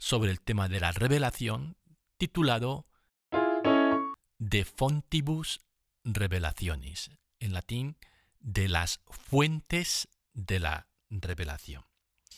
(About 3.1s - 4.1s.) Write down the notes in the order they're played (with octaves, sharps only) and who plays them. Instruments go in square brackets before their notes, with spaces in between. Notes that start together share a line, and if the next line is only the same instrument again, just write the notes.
[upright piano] E4 F4 G#4
C#4 E4 A4 C#5 D#5
C#6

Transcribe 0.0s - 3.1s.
sobre el tema de la revelación titulado